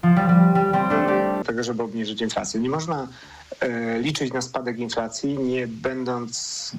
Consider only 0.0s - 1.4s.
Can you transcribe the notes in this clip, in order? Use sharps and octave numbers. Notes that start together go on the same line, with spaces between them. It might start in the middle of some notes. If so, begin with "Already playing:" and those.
F3
G3
G3
G3
G3 C4
A3 D4
D4 G4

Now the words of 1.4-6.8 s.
tego, żeby obniżyć inflację. Nie można e, liczyć na spadek inflacji, nie będąc